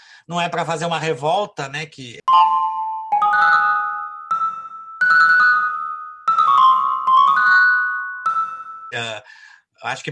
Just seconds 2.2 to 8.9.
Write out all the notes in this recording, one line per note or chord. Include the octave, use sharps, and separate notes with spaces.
C6
A5
G#5
D#6
F#6
E6
D#6
E6
F#6
E6
E6
F#6
D#6
E6
D#6
C#6
C6
C6
C#6
D#6
F#6
F#6
E6